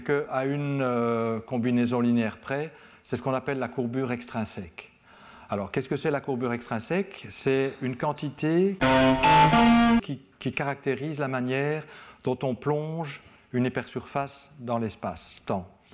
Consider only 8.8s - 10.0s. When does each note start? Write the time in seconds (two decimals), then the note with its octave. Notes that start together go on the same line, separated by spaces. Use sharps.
8.82 C3
9.24 D#3 A5
9.53 A#3